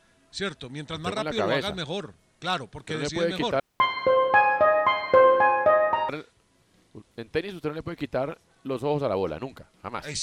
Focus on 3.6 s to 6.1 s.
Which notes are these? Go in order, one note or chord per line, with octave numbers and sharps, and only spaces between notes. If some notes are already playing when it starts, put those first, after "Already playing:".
C6
C5
G#5
D#5
C6
C5
G#5
D#5
A#5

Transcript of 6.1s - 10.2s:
quitar, en tenis usted no le puede quitar los ojos a la bola, nunca, jamás.